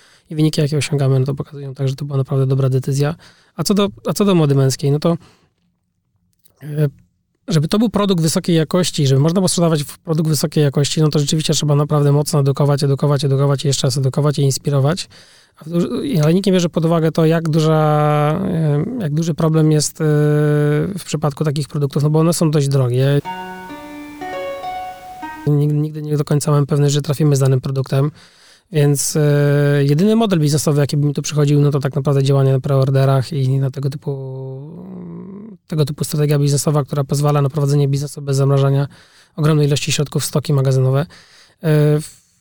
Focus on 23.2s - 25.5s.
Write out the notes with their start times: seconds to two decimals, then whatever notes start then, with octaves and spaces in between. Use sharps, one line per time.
23.25 F#3
23.69 D4
24.21 F#4
24.33 C#5
24.63 F#5
25.22 D#4